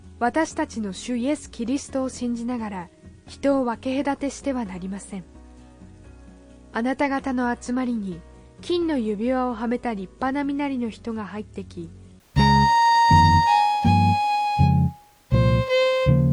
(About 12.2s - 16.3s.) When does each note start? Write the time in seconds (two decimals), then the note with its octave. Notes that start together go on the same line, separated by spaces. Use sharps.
12.36 C#2 C#3 F3 G#3 A#5
13.11 G1 F2 D#3 A#3
13.47 G#5
13.85 G2 F3 A#3 G#5
14.59 F2 C#3 F3 G#3
15.32 C2 A#2 F3 C5
15.69 C5
16.06 D#2 C#3 F3 A#3